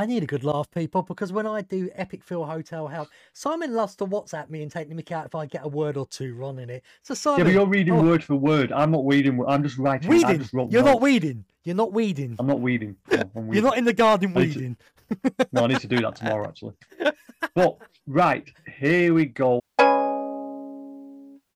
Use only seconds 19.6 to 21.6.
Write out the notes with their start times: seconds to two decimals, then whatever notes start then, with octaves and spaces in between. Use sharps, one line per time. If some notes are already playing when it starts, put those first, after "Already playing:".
19.79 G#3 C#4 B4 G#5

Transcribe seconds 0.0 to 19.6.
I need a good laugh, people, because when I do Epic Phil Hotel Help, Simon loves to WhatsApp me and take the mick out if I get a word or two wrong in it. So Simon, yeah, but you're reading oh, word for word. I'm not reading. I'm just writing. I weeding. just You're not notes. weeding. You're not weeding. I'm not weeding. No, I'm You're not in the garden need to- weeding. No, I need to do that tomorrow, actually. But right here we go.